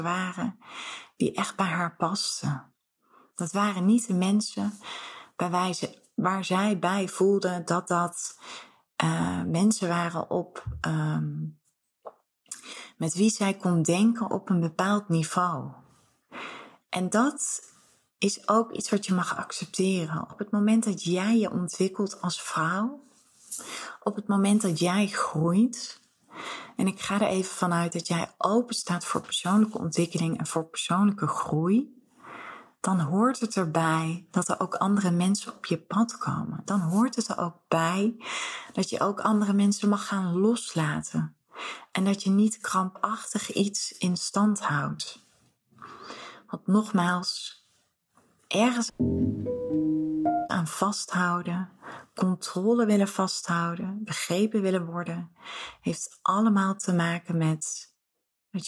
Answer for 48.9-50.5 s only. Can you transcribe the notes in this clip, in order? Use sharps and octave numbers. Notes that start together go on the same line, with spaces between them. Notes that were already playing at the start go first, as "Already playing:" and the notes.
F1
G#1
B4
D#3
F5